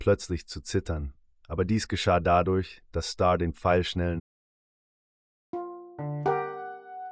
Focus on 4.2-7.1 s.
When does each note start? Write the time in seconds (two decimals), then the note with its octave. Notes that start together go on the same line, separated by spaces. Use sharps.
5.53 F4
5.99 D3
6.26 G4 A#4 F#5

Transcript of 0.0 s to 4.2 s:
plötzlich zu zittern, aber dies geschah dadurch, dass Star den pfeilschnellen